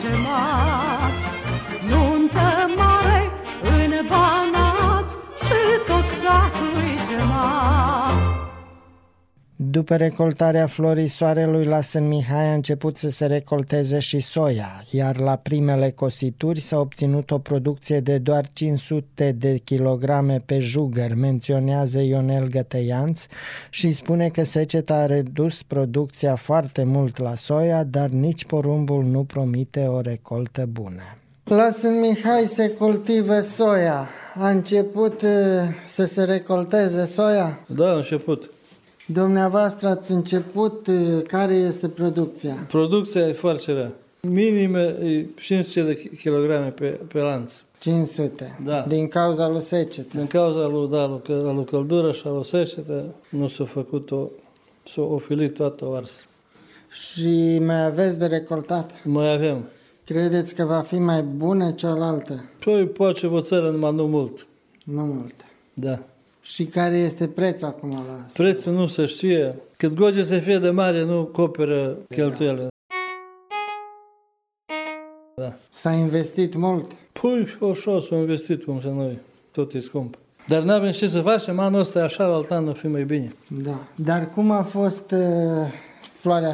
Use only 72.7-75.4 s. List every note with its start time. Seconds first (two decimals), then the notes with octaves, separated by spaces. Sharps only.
72.91 F#4
73.51 G#4
74.70 D#4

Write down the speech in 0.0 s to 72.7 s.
cemat După recoltarea florii soarelui la Sân Mihai a început să se recolteze și soia, iar la primele cosituri s-a obținut o producție de doar 500 de kilograme pe jugăr, menționează Ionel Găteianț și spune că seceta a redus producția foarte mult la soia, dar nici porumbul nu promite o recoltă bună. La Sân Mihai se cultivă soia. A început uh, să se recolteze soia? Da, a început. Dumneavoastră ați început, uh, care este producția? Producția e foarte rea. Minim e 500 de kilograme pe, pe lanț. 500. Da. Din cauza lui secetă. Din cauza lui, da, lui, că- lui căldură și a lui secetă, nu s-a făcut o, s-a ofilit toată o ars. Și mai aveți de recoltat? Mai avem. Credeți că va fi mai bună cealaltă? Păi poate vă țară numai nu mult. Nu mult. Da. Și care este prețul acum la asta? Prețul nu se știe. Cât goge să fie de mare, nu coperă cheltuielile,